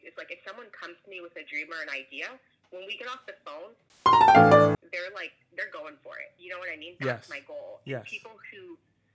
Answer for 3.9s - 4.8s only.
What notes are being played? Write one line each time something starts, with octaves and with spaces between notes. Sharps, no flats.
C6
A#5
A5
G5
A2 E3 A3 D4 F5
D5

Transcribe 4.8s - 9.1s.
they're like, they're going for it. You know what I mean? That's Yes. my goal. Yes. People who,